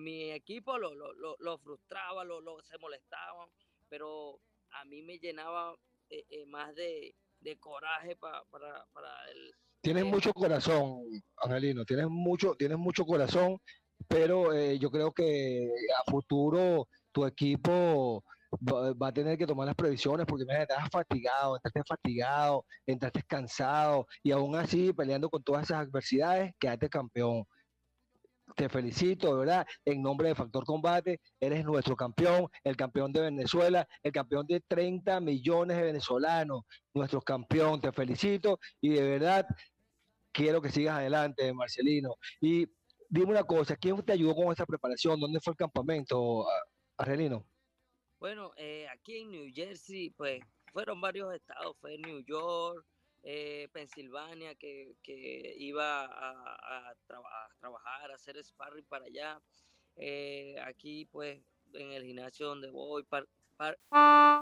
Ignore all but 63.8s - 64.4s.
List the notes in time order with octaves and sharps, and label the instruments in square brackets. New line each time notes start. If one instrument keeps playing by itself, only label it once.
[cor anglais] D4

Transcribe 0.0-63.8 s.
mi equipo lo, lo, lo- lo frustraba, lo, lo- se molestaban, pero a mí me llenaba eh, eh, más de, de coraje pa- para, para el, Tienes Eh, mucho corazón, Angelino, tienes mucho, tienes mucho corazón, pero eh, yo creo que a futuro tu equipo va, va a tener que tomar las previsiones porque mira, estás fatigado, entraste fatigado, entraste cansado y aún así peleando con todas esas adversidades, quedaste campeón. Te felicito, verdad, en nombre de Factor Combate, eres nuestro campeón, el campeón de Venezuela, el campeón de 30 millones de venezolanos, nuestro campeón, te felicito y de verdad quiero que sigas adelante, Marcelino. Y dime una cosa, ¿quién te ayudó con esta preparación? ¿Dónde fue el campamento, Argelino? Bueno, eh, aquí en New Jersey, pues fueron varios estados, fue New York, eh, Pensilvania, que, que iba a, a traba- a trabajar, a hacer sparring para allá. Eh, aquí, pues, en el gimnasio donde voy, Par, Par